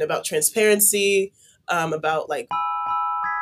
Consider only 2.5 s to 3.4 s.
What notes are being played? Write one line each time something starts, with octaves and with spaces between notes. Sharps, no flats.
G#5 B5 E6
G#5 B5 E6
D#6 G#6 B6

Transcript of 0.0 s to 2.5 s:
about transparency um, about like